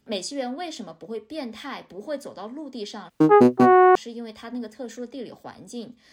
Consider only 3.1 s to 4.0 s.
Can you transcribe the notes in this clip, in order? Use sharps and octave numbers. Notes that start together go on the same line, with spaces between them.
D#3
G#4
B2
B2 F#4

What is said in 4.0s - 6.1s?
是因为它那个特殊的地理环境。